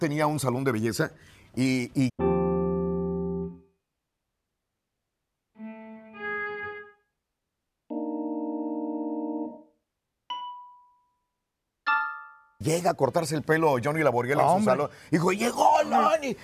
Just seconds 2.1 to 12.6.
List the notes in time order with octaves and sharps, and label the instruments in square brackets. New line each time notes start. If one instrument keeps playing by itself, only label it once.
[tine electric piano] D#2 F3 C4 G4 A5 D6
[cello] A3
G#4
[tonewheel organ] A#3 D4 D#4
[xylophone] B5
A5 D6 D#6 F6 A6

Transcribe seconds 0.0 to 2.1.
tenía un salón de belleza. Y, y